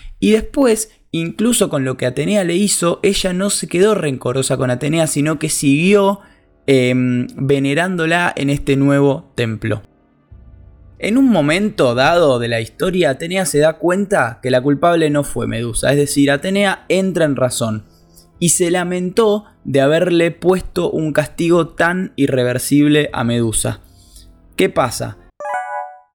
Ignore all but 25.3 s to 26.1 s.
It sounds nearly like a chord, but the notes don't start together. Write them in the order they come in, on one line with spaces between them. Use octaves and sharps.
D5 G#5 B5 F#5